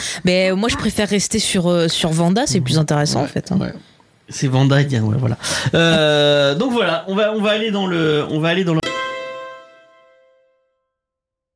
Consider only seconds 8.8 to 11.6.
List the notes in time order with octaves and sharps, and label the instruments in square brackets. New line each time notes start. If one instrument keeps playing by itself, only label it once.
[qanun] C5 E5